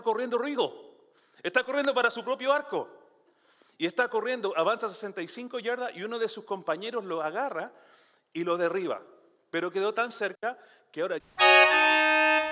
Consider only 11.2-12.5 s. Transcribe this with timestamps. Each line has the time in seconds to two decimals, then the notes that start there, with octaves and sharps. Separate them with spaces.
11.39 F#4 C#5 D#5 G#5 A#5
11.71 D#4 A5